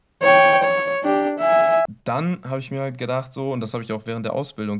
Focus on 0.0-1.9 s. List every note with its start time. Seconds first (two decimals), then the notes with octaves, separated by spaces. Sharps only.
0.23 C#5 G5
0.63 C#5
1.03 D4 G4
1.39 E5 G#5